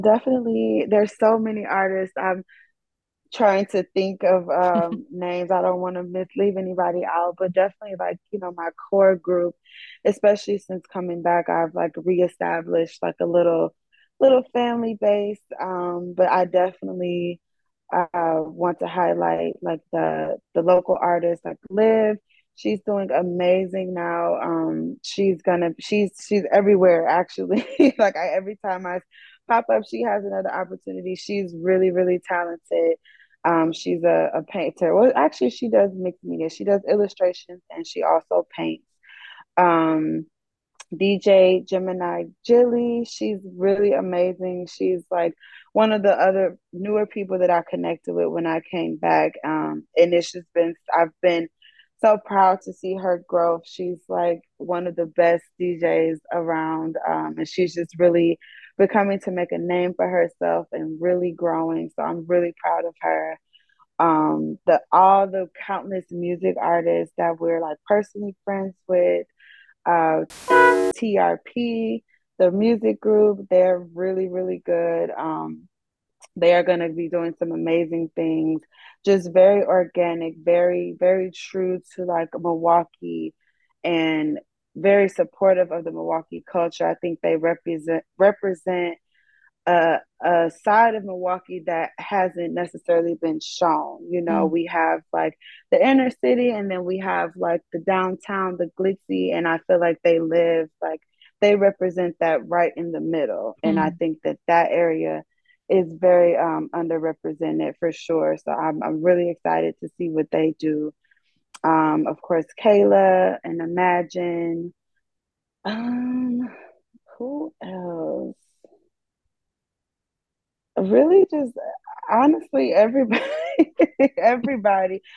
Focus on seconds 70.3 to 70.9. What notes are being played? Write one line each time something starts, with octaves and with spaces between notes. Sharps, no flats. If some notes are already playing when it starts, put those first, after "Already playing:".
D4 F#4 A#4 B4 E5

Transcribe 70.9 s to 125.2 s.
TRP, the music group, they're really, really good. Um, they are going to be doing some amazing things, just very organic, very, very true to like Milwaukee and very supportive of the Milwaukee culture. I think they represent represent a, a side of Milwaukee that hasn't necessarily been shown. You know, mm. we have like the inner city and then we have like the downtown, the glitzy, and I feel like they live like they represent that right in the middle. Mm. And I mm. think that that area is very um, underrepresented for sure. So I'm, I'm really excited to see what they do. Um, of course, Kayla and Imagine. Um, who else? really just honestly everybody everybody